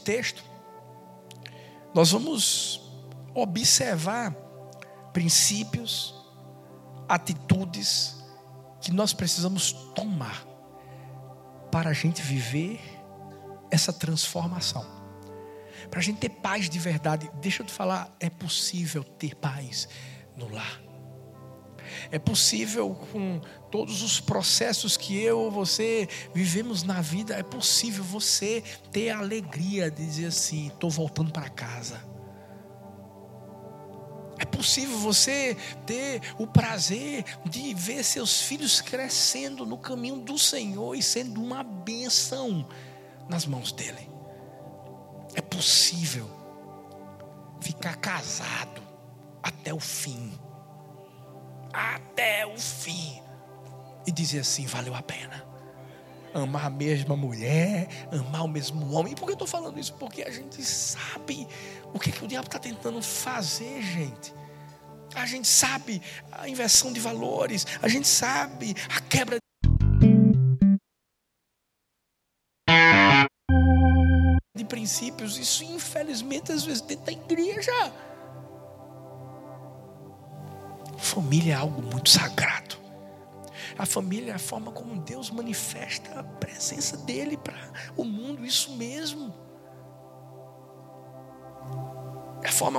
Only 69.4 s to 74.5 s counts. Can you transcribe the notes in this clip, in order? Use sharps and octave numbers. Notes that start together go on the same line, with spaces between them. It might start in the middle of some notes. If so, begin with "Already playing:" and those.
E1
G1
C3 G3 A3
C3
G3
E3
G2
C#3
E2 C4 G5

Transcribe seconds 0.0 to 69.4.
texto, nós vamos observar princípios, atitudes que nós precisamos tomar para a gente viver essa transformação. Para a gente ter paz de verdade. Deixa eu te falar, é possível ter paz no lar. É possível com todos os processos que eu ou você vivemos na vida, é possível você ter a alegria de dizer assim: estou voltando para casa É possível você ter o prazer de ver seus filhos crescendo no caminho do Senhor e sendo uma bênção nas mãos dele. É possível ficar casado até o fim. Até o fim. E dizer assim: valeu a pena. Amar a mesma mulher, amar o mesmo homem. E por que eu estou falando isso? Porque a gente sabe o que, que o diabo está tentando fazer, gente. A gente sabe a inversão de valores, a gente sabe a quebra